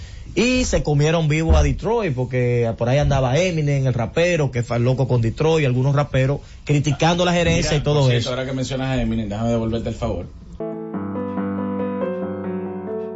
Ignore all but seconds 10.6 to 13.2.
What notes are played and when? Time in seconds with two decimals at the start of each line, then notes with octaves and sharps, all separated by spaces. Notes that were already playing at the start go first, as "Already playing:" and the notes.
Already playing: E3 A3
10.72 A3
10.94 G2
11.15 B3
11.37 G2
11.58 B3
11.79 B3
12.01 F#3 C5
12.22 G2
12.44 F#3
12.66 F#3
12.87 A3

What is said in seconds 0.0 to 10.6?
Y se comieron vivo a Detroit porque por ahí andaba Eminem, el rapero, que fue loco con Detroit, algunos raperos, criticando la gerencia Mira, y todo cierto, eso. Ahora que mencionas a Eminem, déjame devolverte el favor.